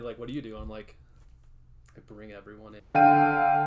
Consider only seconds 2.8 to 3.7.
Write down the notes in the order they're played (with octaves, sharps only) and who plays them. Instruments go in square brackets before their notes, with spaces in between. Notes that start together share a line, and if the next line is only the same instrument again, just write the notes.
[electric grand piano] D3 F5 G5 D#7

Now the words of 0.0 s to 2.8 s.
Like, what do you do? I'm like, I bring everyone in.